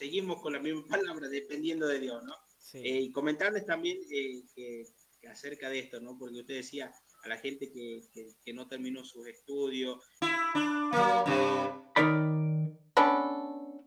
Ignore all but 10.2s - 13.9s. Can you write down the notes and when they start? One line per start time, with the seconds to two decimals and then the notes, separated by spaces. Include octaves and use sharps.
10.22 E4
10.55 D4
10.93 F#3 A#3
11.26 G2 C3
11.96 D#3 D#4 A#4 C#5 D5 B5
12.97 B3 C#4 D4 A4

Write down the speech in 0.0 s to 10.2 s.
seguimos con la misma palabra, dependiendo de Dios, ¿no? Eh, y comentarles también eh, que, acerca de esto, ¿no? Porque usted decía a la gente que, que, no terminó sus estudios,